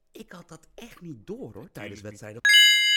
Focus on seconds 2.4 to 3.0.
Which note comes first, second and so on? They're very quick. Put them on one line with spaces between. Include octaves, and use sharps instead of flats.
G#6 C7 F#7